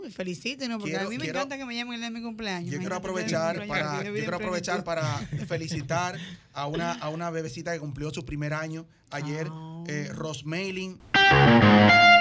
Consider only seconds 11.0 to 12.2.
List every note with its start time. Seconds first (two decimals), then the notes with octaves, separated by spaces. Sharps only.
11.16 G4
11.31 C#2
11.47 A#2
11.62 G#2
11.89 F5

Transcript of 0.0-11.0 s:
Y Felicítenos, porque Quiero- a mí me quiero- encanta que me llamen el día de mi cumpleaños. Yo quiero aprovechar el día de mi para, cumpleaños, yo vida quiero aprovechar para felicitar a una, a una bebecita que cumplió su primer año ayer, Ah. eh, Rosmaylin